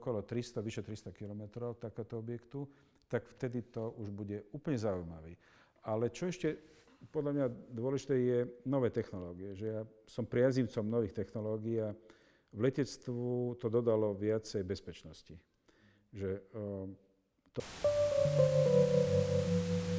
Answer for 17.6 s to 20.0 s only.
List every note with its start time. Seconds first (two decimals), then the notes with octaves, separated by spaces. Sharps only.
17.84 G2 D5
18.11 C#5
18.25 D3
18.39 C5
18.66 F#3 B4
19.06 G2
19.46 F3